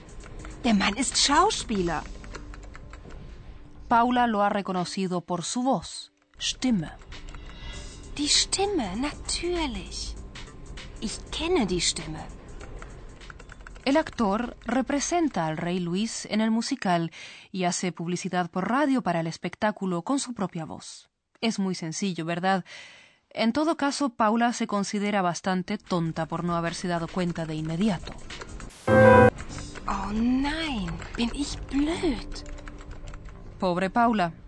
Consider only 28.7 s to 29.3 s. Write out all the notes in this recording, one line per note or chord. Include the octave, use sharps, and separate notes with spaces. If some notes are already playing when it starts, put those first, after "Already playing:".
A2 C5
B4
A2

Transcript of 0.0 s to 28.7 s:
Der Mann ist Schauspieler. Paula lo ha reconocido por su voz, Stimme. Die Stimme, natürlich. Ich kenne die Stimme. El actor representa al rey Luis en el musical y hace publicidad por radio para el espectáculo con su propia voz. Es muy sencillo, ¿verdad? En todo caso, Paula se considera bastante tonta por no haberse dado cuenta de inmediato.